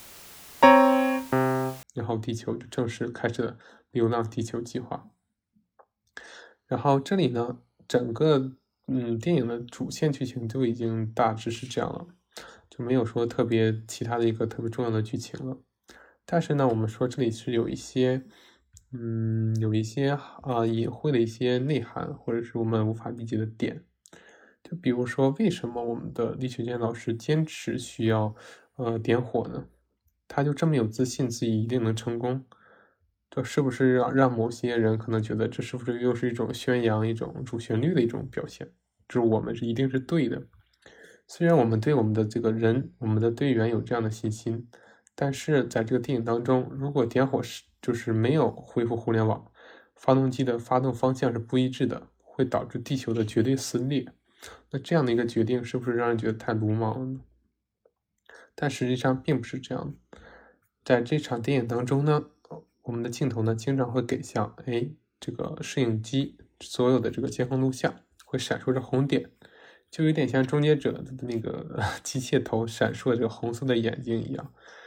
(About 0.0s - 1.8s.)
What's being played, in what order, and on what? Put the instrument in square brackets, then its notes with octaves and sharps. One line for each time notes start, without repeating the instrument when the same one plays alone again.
[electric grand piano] C4 C#5 A#5
C3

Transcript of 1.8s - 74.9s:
然后地球就正式开始了流浪地球计划。然后这里呢，整个嗯电影的主线剧情就已经大致是这样了，就没有说特别其他的一个特别重要的剧情了。但是呢，我们说这里是有一些嗯有一些啊隐晦的一些内涵，或者是我们无法理解的点。就比如说，为什么我们的李雪健老师坚持需要呃点火呢？他就这么有自信，自己一定能成功，这是不是让让某些人可能觉得这是不是又是一种宣扬一种主旋律的一种表现？就是我们是一定是对的。虽然我们对我们的这个人、我们的队员有这样的信心，但是在这个电影当中，如果点火是就是没有恢复互联网，发动机的发动方向是不一致的，会导致地球的绝对撕裂。那这样的一个决定，是不是让人觉得太鲁莽了呢？但实际上并不是这样，在这场电影当中呢，我们的镜头呢经常会给向哎这个摄影机所有的这个监控录像，会闪烁着红点，就有点像终结者的那个 机械头闪烁着红色的眼睛一样。